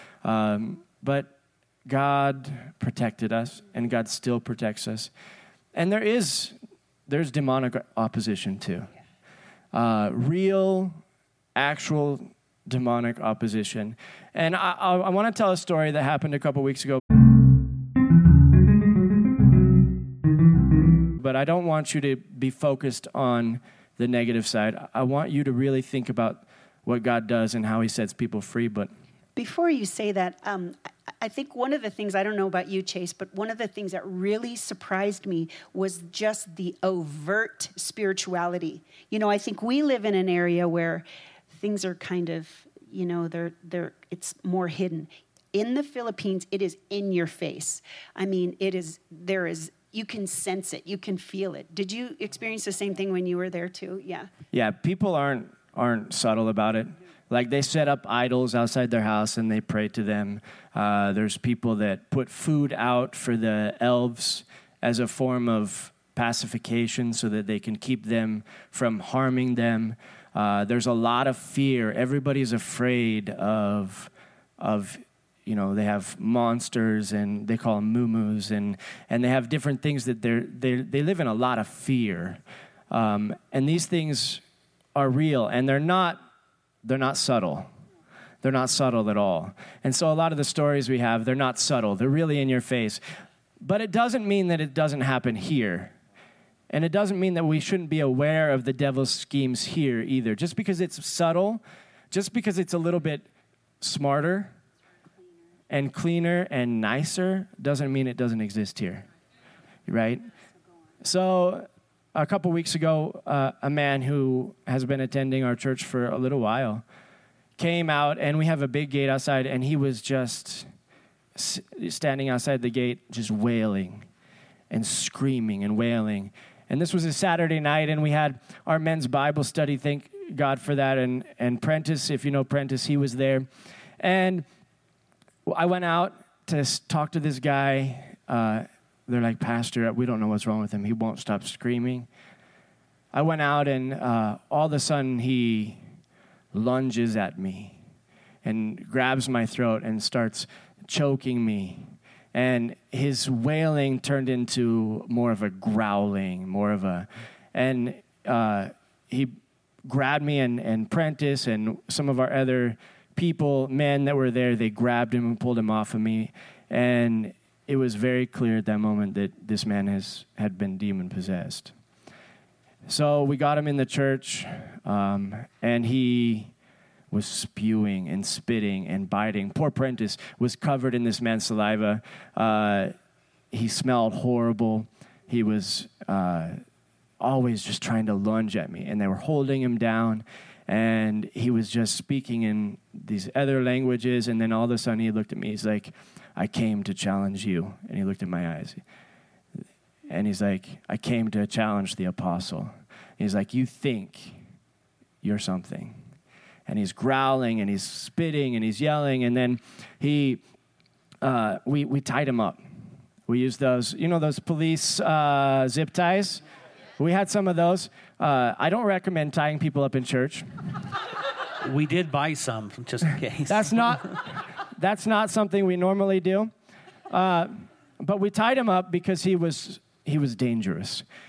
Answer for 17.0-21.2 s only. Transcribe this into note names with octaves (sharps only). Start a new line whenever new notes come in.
C2 C3 A3
C4
E3
D#2 C#3 E3
F#3
G#3
G#3
F#3
G#3
C4
C2 C3 G#3
F#3
D#3
E3
C2 C3
D#3
E3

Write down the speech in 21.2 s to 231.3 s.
but I don't want you to be focused on the negative side. I want you to really think about what God does and how He sets people free. But before you say that, um, I think one of the things, I don't know about you, Chase, but one of the things that really surprised me was just the overt spirituality. You know, I think we live in an area where things are kind of, you know, they're, they're, it's more hidden. In the Philippines, it is in your face. I mean, it is, there is, you can sense it, you can feel it. Did you experience the same thing when you were there too? Yeah. Yeah, people aren't, aren't subtle about it. Like they set up idols outside their house and they pray to them. Uh, there's people that put food out for the elves as a form of pacification so that they can keep them from harming them. Uh, there's a lot of fear. Everybody's afraid of, of you know, they have monsters and they call them moo and, and they have different things that they're, they they live in a lot of fear. Um, and these things are real and they're not they're not subtle. They're not subtle at all. And so a lot of the stories we have, they're not subtle. They're really in your face. But it doesn't mean that it doesn't happen here. And it doesn't mean that we shouldn't be aware of the devil's schemes here either. Just because it's subtle, just because it's a little bit smarter and cleaner and nicer, doesn't mean it doesn't exist here. Right? So, a couple weeks ago, uh, a man who has been attending our church for a little while came out, and we have a big gate outside, and he was just standing outside the gate, just wailing and screaming and wailing. And this was a Saturday night, and we had our men's Bible study. Thank God for that. And, and Prentice, if you know Prentice, he was there. And I went out to talk to this guy. Uh, they're like, Pastor, we don't know what's wrong with him. He won't stop screaming. I went out, and uh, all of a sudden, he lunges at me and grabs my throat and starts choking me and his wailing turned into more of a growling, more of a, and uh, he grabbed me and, and Prentice and some of our other people, men that were there, they grabbed him and pulled him off of me. And it was very clear at that moment that this man has, had been demon possessed. So we got him in the church, um, and he was spewing and spitting and biting. Poor Prentice was covered in this man's saliva. Uh, he smelled horrible. He was uh, always just trying to lunge at me, and they were holding him down. And he was just speaking in these other languages. And then all of a sudden, he looked at me. He's like, I came to challenge you. And he looked at my eyes. And he's like, I came to challenge the apostle. He's like, You think you're something and he's growling and he's spitting and he's yelling. And then he, uh, we, we tied him up. We used those, you know, those police uh, zip ties. We had some of those. Uh, I don't recommend tying people up in church. We did buy some just in case. that's not that's not something we normally do. Uh, but we tied him up because he was he was dangerous,